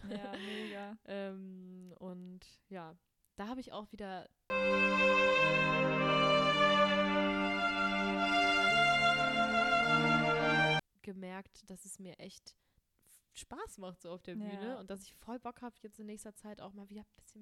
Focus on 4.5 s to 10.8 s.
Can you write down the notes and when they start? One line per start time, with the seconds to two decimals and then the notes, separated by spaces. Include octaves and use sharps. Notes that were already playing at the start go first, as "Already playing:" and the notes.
Already playing: G3 D4 C5
5.44 D#3 G3 C4
6.00 D5
6.55 G3 D4
7.10 F5
7.66 G3 D4
8.20 F5
8.75 D3 A3 C4
9.30 F5
9.86 D#3 A#3 D4
10.41 G5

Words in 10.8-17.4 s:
gemerkt, dass es mir echt Spaß macht so auf der Bühne Ja. und dass ich voll Bock habe, jetzt in nächster Zeit auch mal wieder ein bisschen